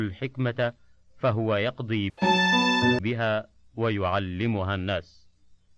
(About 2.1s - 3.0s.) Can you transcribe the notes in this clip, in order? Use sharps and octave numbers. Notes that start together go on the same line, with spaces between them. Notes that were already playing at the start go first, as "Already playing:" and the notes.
F#3 A5
B3
B2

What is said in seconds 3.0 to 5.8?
بها ويعلمها الناس.